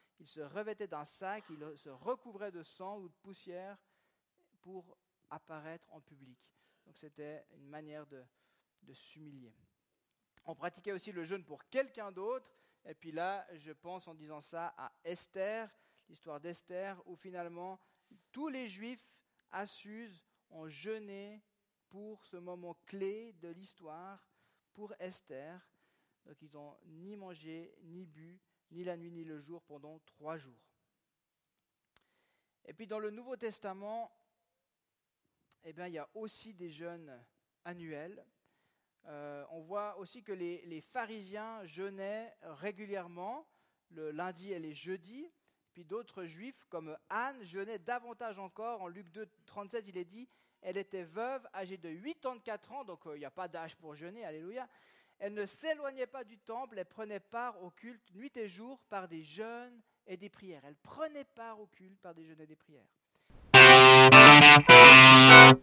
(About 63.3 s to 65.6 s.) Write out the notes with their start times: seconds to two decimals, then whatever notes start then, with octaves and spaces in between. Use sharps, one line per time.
63.54 C3 B3 F#4 C5 G5
64.12 C3 A3 E4 A4 D5
64.26 D3
64.41 D3
64.69 B2 A3 E4 B4
64.84 C3
65.27 A3 E4 B4 F#5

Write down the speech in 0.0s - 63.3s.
il se revêtait d'un sac, il se recouvrait de sang ou de poussière pour apparaître en public. Donc c'était une manière de, de s'humilier. On pratiquait aussi le jeûne pour quelqu'un d'autre, et puis là, je pense en disant ça à Esther, l'histoire d'Esther, où finalement tous les Juifs à Suse ont jeûné pour ce moment clé de l'histoire, pour Esther. Donc ils n'ont ni mangé, ni bu, ni la nuit, ni le jour pendant trois jours. Et puis dans le Nouveau Testament, eh bien, il y a aussi des jeûnes annuels. Euh, on voit aussi que les, pharisiens jeûnaient régulièrement le lundi et les jeudis. Puis d'autres juifs, comme Anne, jeûnaient davantage encore. En Luc 2, 37, il est dit elle était veuve, âgée de 84 ans, donc euh, il n'y a pas d'âge pour jeûner, alléluia. Elle ne s'éloignait pas du temple, elle prenait part au culte nuit et jour par des jeûnes et des prières. Elle prenait part au culte par des jeûnes et des prières.